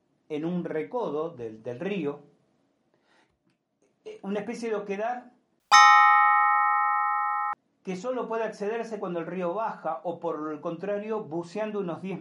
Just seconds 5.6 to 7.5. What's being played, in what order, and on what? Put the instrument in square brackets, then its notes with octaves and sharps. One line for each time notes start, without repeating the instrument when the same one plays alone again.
[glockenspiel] G#5 C6 D#6 E6 A#6 C#7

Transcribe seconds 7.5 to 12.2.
que solo puede accederse cuando el río baja o por el contrario buceando unos 10